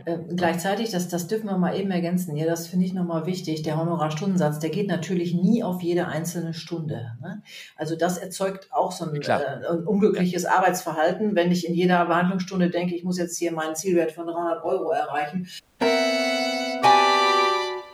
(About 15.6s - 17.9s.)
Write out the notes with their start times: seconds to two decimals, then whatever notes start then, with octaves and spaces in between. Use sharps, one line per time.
15.81 B3 C4 A#4 E5 F#5
16.83 F#4 G4 D5 G#5 A5 B5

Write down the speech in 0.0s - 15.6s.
Ja, äh, gleichzeitig, das, das dürfen wir mal eben ergänzen, ja, das finde ich nochmal wichtig, der Honorarstundensatz, der geht natürlich nie auf jede einzelne Stunde. Ne? Also das erzeugt auch so ein, äh, ein unglückliches ja. Arbeitsverhalten, wenn ich in jeder Behandlungsstunde denke, ich muss jetzt hier meinen Zielwert von 300 Euro erreichen.